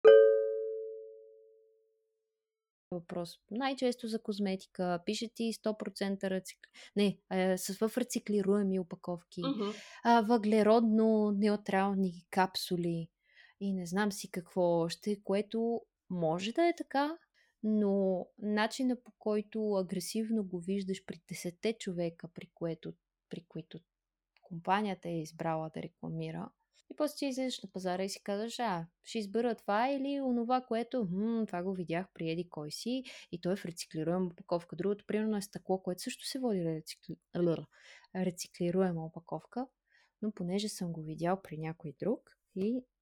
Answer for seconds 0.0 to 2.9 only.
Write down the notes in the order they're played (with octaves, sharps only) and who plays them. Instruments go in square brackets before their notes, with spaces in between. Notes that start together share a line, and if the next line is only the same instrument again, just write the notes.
[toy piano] A4 C#5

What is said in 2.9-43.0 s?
въпрос. Най-често за козметика, пише ти 100% рецикли... не, е, с в рециклируеми опаковки, uh-huh. а, въглеродно неутрални капсули, и не знам си какво още, което може да е така, но начина по който агресивно го виждаш при 10 човека, при, което, при които компанията е избрала да рекламира, и после ти излезеш на пазара и си казваш, а, ще избера това или онова, което, хм, това го видях при еди кой си и той е в рециклируема опаковка. Другото, примерно, е стъкло, което също се води рецикли... рециклируема опаковка, но понеже съм го видял при някой друг и